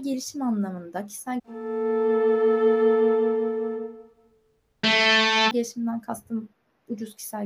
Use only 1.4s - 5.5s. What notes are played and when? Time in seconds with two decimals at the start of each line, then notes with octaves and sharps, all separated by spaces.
1.50 A#3 A4
4.84 A3